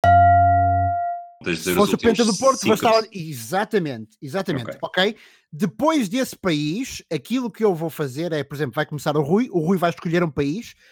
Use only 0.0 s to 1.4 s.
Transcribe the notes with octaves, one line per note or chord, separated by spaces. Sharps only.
F#2 F5